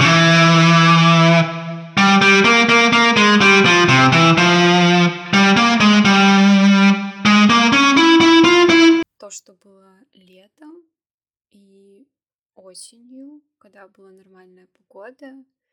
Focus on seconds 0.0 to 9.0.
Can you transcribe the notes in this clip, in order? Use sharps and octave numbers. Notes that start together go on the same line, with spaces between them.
C#3
E3
G3
G3
A#3
A#3
A#3
G#3
G3
F3
C3
E3
F3
G3
A#3
G#3
G3
G#3
A#3
C#4
E4
E4
F4
E4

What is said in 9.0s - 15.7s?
То, что было летом и осенью, когда была нормальная погода,